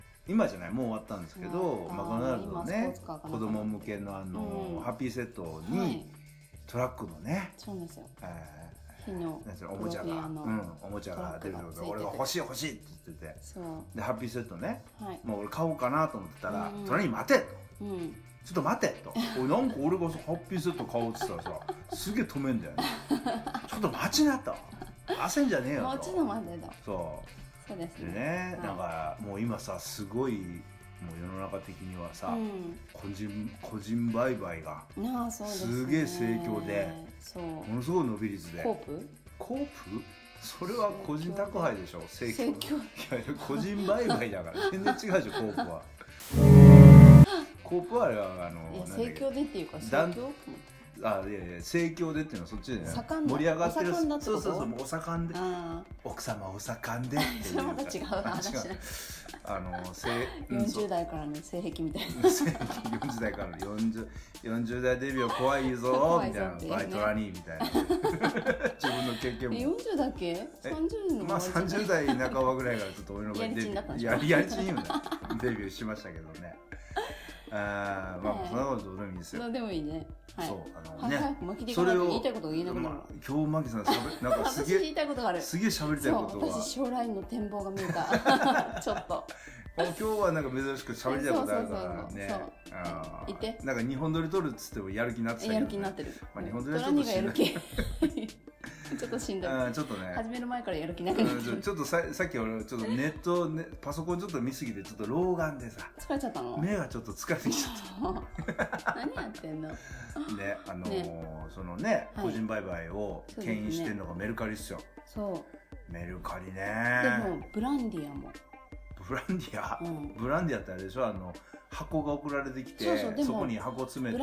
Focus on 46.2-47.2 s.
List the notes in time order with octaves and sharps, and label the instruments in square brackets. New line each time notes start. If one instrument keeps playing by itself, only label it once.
[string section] D#2 C#3 F#3 A#3 D4